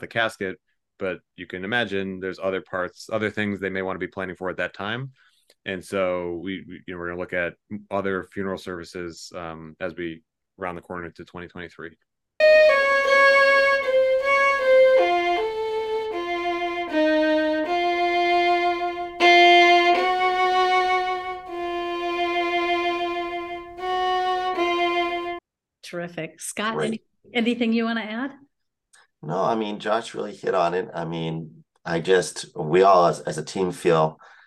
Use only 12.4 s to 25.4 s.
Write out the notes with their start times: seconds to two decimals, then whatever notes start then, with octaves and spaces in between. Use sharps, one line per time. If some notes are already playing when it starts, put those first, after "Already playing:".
Already playing: D#5
12.69 C#5
13.07 C#5
13.84 C5
14.22 C#5
14.61 C5
14.99 F4
15.36 A4
16.13 F4
16.89 D#4
17.66 F4
19.20 F4
19.96 F#4
21.50 F4
23.79 F#4
24.56 F4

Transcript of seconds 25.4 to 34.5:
Terrific. Scott, any, anything you want to add? No, I mean, Josh really hit on it. I mean, I just, we all as, as a team feel